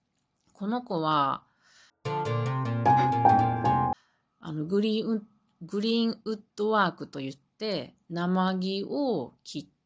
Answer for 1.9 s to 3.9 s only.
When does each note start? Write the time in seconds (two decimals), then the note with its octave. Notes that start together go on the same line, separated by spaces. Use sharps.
2.05 D3 F3
2.25 A#2 D3
2.46 C3
2.65 A#2
2.85 C3 G#5
3.12 A#2
3.25 G#2 G5
3.39 A#2
3.64 C3 G#5